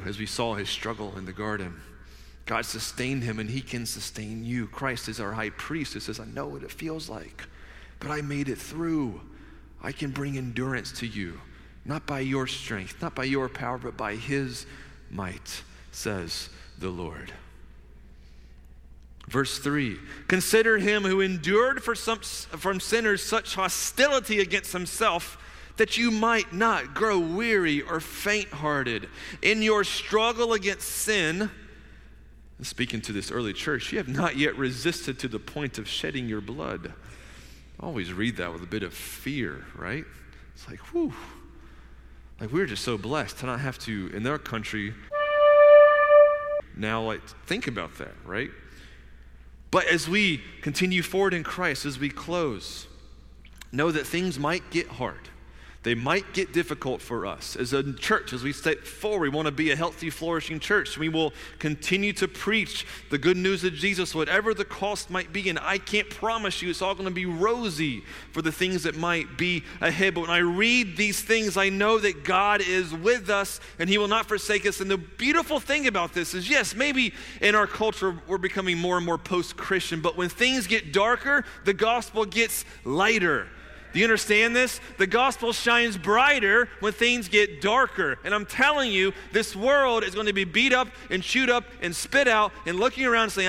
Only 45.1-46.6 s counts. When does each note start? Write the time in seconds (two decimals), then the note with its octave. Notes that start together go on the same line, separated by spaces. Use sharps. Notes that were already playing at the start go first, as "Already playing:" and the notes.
45.11 D5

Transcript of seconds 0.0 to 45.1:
as we saw His struggle in the garden. God sustained him, and He can sustain you. Christ is our high priest who says, I know what it feels like, but I made it through. I can bring endurance to you, not by your strength, not by your power, but by His might, says the Lord. Verse 3 Consider him who endured for some, from sinners such hostility against himself that you might not grow weary or faint hearted. In your struggle against sin, speaking to this early church, you have not yet resisted to the point of shedding your blood. Always read that with a bit of fear, right? It's like, whew. Like we're just so blessed to not have to, in their country,